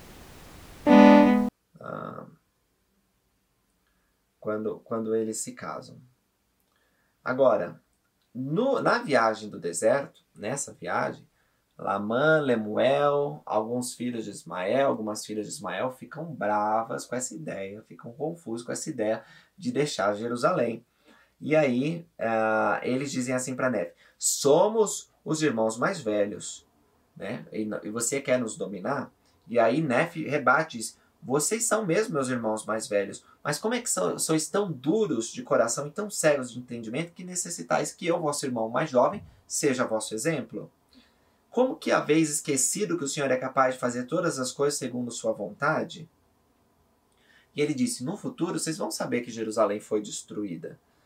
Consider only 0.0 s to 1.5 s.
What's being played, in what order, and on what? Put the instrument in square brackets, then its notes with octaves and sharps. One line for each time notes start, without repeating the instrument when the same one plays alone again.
[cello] G#3 B3 [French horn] D4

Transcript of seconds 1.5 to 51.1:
uh, quando, quando eles se casam. Agora, no, na viagem do deserto, nessa viagem, Lamã, Lemuel, alguns filhos de Ismael, algumas filhas de Ismael ficam bravas com essa ideia, ficam confusos com essa ideia de deixar Jerusalém. E aí uh, eles dizem assim para Neve: somos os irmãos mais velhos, né? E, e, você quer nos dominar? E aí Nef rebate diz, vocês são mesmo meus irmãos mais velhos, mas como é que são, sois tão duros de coração e tão cegos de entendimento que necessitais que eu, vosso irmão mais jovem, seja vosso exemplo? Como que haveis esquecido que o Senhor é capaz de fazer todas as coisas segundo sua vontade? E ele disse: No futuro vocês vão saber que Jerusalém foi destruída.